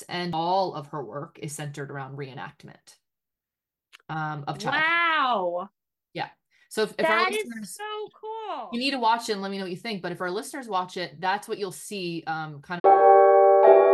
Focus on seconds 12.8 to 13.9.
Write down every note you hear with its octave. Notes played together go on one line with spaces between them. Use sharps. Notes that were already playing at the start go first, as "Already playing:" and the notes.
G4 A#4 D5 G5
G4 B4 E5 G#5